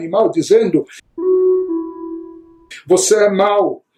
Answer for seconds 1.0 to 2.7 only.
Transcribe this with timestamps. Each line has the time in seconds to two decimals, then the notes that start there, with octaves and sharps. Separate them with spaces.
1.18 E4
1.22 F#4
1.68 E4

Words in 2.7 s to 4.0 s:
Você é mau,